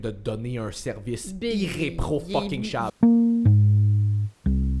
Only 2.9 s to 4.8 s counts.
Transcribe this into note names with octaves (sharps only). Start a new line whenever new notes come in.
A#3
G#2
C2